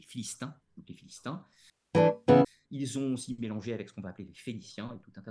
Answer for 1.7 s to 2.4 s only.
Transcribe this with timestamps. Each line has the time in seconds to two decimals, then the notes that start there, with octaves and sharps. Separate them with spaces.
1.95 E3 A3 D4
2.28 C#3 E3 B3 E4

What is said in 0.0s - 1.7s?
les Philistins, donc les Philistins,